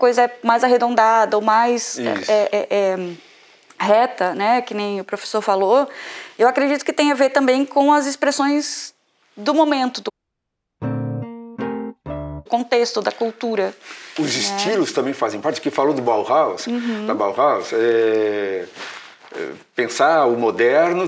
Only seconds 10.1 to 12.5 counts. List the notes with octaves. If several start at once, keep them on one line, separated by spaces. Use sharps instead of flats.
A#2 D3 A3 C4
A#3
A3 C4 F4 G4 A#4 G#5
D2 D4 E5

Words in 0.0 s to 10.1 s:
coisa é mais arredondada ou mais é, é, é, é, reta, né? Que nem o professor falou, eu acredito que tem a ver também com as expressões do momento, do